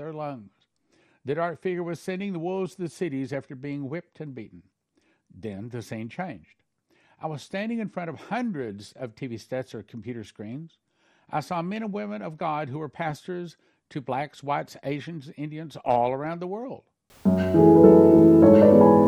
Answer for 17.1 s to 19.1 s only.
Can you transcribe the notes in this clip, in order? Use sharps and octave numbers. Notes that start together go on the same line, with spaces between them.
F#2
E3 A3 G#4
B4
F#2 A4
E3 A3
G#2 A4 C#5
B4 D5
E3 G#3 B3
G#5 B5